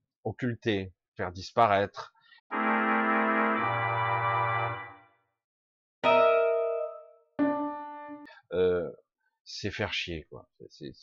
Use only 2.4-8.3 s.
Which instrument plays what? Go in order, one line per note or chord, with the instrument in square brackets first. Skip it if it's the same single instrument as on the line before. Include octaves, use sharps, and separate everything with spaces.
[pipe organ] A3 C4 D4 E4 G#4 A#4
G2 A#2 B5 D6
[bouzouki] A#4 D#5 E5
[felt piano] D4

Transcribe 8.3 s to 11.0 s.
euh, c'est faire chier quoi.